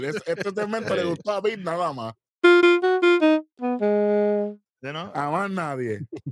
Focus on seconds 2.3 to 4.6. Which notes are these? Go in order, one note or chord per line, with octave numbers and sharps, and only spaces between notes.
F4
F4
F#4
F4
D#4
B3
G#3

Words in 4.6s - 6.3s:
No? A más nadie.